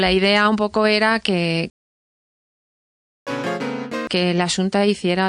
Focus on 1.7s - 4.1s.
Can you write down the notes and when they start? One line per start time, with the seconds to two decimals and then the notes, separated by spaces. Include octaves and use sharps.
3.27 B2 D3 C#4 B4 C#5
3.44 F3 A3 G#4 C#5 F5
3.60 C#3 A3 B3 C4 A#4 B4
3.91 A#3 D#4 C5 D#5